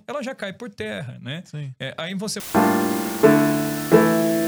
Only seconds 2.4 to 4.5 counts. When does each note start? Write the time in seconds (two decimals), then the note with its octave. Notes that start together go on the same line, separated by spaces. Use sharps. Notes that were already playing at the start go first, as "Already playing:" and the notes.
2.54 A2 G3 A#3 D4 F4
3.23 D3 A3 E4
3.92 E3 A3 E4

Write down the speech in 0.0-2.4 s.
ela já cai por terra, né? É, aí você